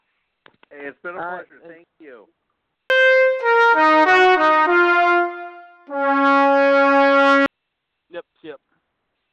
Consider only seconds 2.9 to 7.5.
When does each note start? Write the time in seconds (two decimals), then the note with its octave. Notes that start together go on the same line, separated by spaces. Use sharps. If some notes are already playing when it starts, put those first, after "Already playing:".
Already playing: C5
3.43 A#4
3.75 D#4
4.06 F#4
4.37 D#4
4.68 F4
5.90 C#4